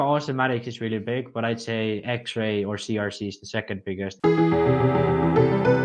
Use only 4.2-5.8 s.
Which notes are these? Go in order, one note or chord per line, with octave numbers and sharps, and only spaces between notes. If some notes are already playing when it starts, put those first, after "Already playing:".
E3 G#4
E3
E2
C3
C3
E2
E2
E3
C3 A4
G3
C3 B4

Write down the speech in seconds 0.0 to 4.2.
automatic is really big but i'd say x-ray or crc is the second biggest